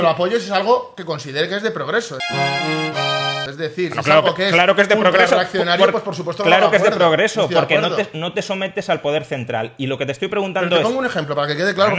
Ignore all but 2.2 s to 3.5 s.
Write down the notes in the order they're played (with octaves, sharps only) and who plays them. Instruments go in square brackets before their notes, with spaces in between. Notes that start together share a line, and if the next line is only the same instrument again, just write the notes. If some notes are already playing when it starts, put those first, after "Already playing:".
Already playing: [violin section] F5 G#5
[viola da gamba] C#3 F3
D#3
[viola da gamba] C#3 [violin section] D#5 G5